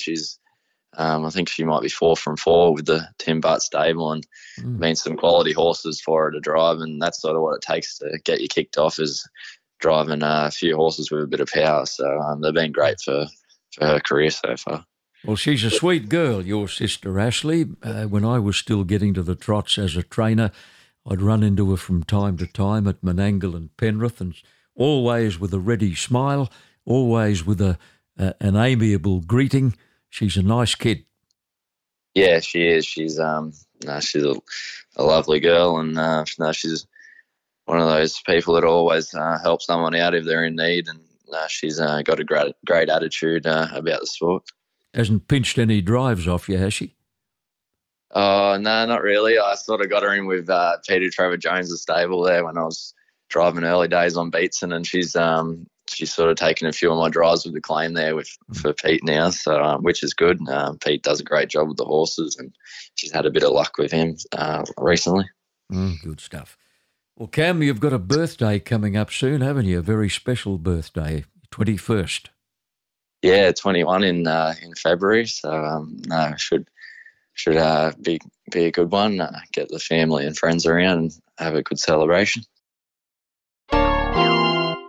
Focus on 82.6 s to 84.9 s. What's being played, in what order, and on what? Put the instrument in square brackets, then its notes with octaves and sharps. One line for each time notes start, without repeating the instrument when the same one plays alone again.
[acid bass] D1 [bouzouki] A#3 A5 [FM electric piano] D4 [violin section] C#5
[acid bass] E3 [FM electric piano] C4 F4 G4 [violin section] C6 F6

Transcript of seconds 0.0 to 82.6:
She's um, I think she might be four from four with the Tim Butt stable and mm. been some quality horses for her to drive. And that's sort of what it takes to get you kicked off is driving uh, a few horses with a bit of power. So um, they've been great for, for her career so far. Well, she's a sweet girl, your sister Ashley. Uh, when I was still getting to the trots as a trainer, I'd run into her from time to time at Menangle and Penrith, and always with a ready smile, always with a, a an amiable greeting. She's a nice kid. Yeah, she is. She's um, no, she's a, a lovely girl, and uh, no, she's one of those people that always uh, help someone out if they're in need, and uh, she's uh, got a great great attitude uh, about the sport. Hasn't pinched any drives off you, has she? Oh no, not really. I sort of got her in with uh, Peter Trevor Jones' stable there when I was driving early days on Beatson, and she's um she's sort of taken a few of my drives with the claim there with for Pete now, so um, which is good. Um, Pete does a great job with the horses, and she's had a bit of luck with him uh, recently. Mm, good stuff. Well, Cam, you've got a birthday coming up soon, haven't you? A very special birthday, twenty first. Yeah, 21 in uh, in February. So um, no, should should uh, be be a good one. Uh, get the family and friends around and have a good celebration.